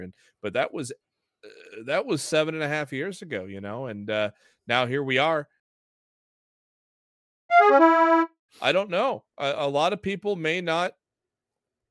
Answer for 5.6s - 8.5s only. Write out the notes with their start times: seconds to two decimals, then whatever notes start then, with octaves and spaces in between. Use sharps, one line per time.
7.51 F5
7.60 G#4
7.70 C#4
7.79 E4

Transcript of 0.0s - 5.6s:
And but that was uh, that was seven and a half years ago, you know, and uh, now here we are.